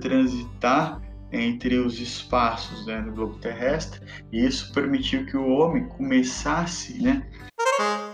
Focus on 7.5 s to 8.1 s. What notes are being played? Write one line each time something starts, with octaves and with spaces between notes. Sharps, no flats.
A#4
C5
C#5
G#3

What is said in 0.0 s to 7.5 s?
transitar entre os espaços né, no globo terrestre e isso permitiu que o homem começasse né,